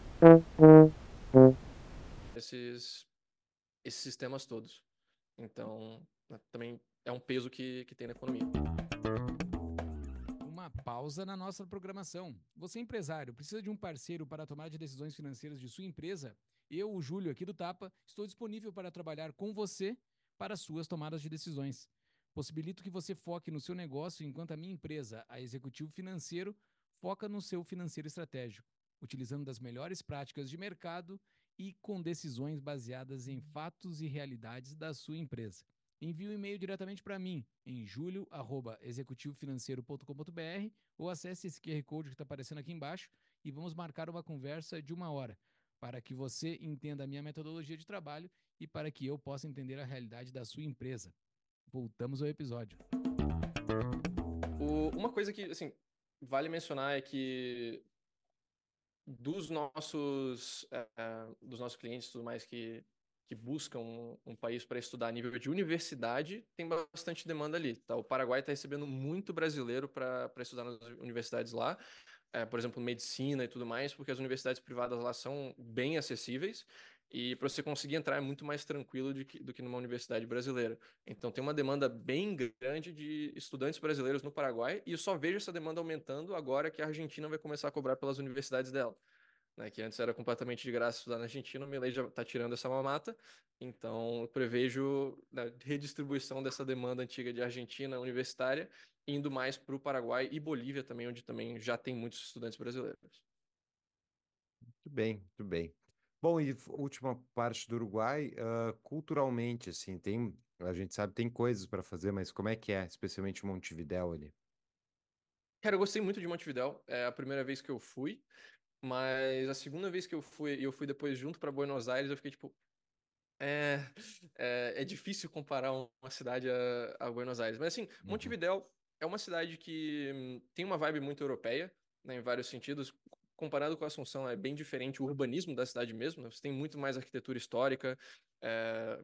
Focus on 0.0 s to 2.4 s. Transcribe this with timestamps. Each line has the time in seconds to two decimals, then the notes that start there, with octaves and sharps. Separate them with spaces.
0.22 E3
0.60 D#3
1.35 C3